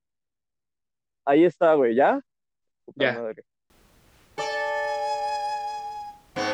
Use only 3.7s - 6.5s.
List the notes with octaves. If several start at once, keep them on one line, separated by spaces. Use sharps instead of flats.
A4 D5 G#5
G#2 B3 C4 F#5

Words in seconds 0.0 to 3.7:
Ahí está, güey, ¿ya? ya.